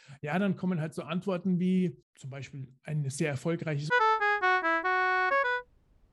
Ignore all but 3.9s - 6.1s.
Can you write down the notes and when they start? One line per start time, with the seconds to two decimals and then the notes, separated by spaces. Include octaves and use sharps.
3.91 B4
4.00 A4
4.21 G#4
4.42 F#4
4.63 E4
4.84 F#4
5.31 C#5
5.44 B4